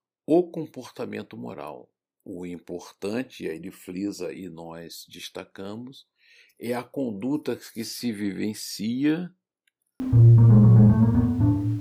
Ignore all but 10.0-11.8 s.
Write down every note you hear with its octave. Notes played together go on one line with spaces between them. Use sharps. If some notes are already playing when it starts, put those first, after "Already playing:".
Already playing: C4
A#2
A#2 A#3
G#3
A#2 F#3
G#3
A2 A3
A#3
A2 B3
A2 D4